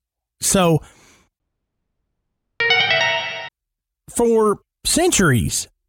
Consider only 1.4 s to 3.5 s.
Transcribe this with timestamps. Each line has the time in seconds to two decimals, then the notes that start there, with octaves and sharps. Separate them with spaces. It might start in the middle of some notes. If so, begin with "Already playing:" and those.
2.60 A#4
2.70 F#5
2.80 G5
2.91 E5
3.01 A#5